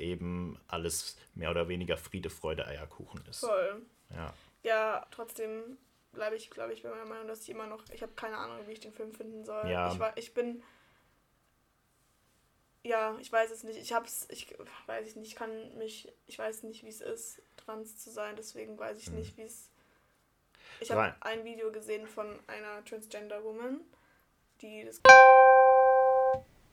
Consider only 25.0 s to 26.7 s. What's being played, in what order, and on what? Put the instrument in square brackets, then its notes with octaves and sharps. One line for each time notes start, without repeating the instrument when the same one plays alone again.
[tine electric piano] C5 G5